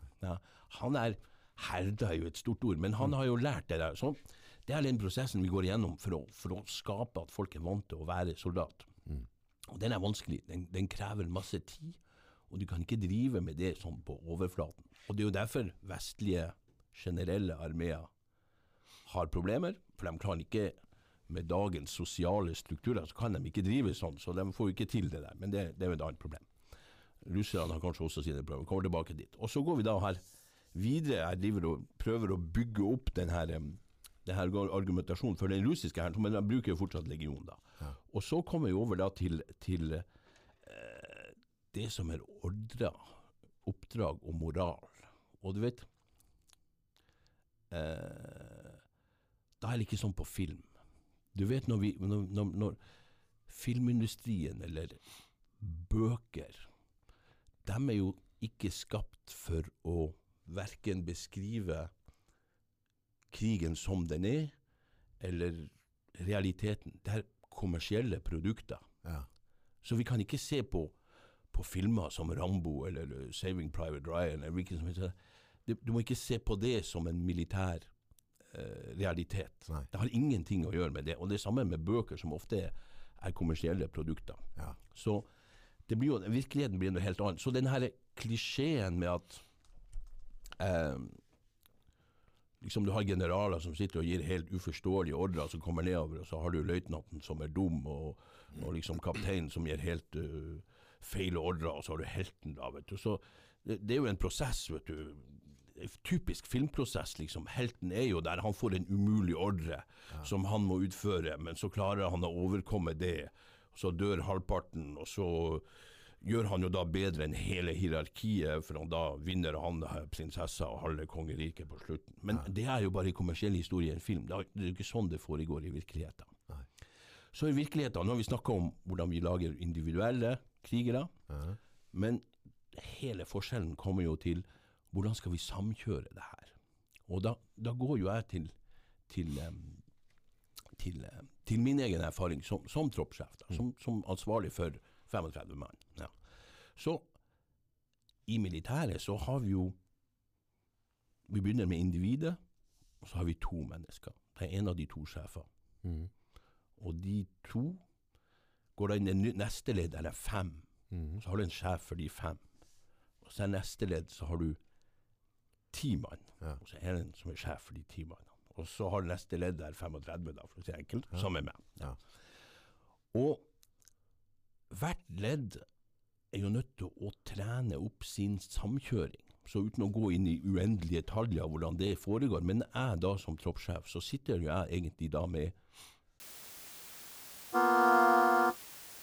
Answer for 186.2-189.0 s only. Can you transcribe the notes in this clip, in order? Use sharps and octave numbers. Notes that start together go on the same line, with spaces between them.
A#3 B3 F4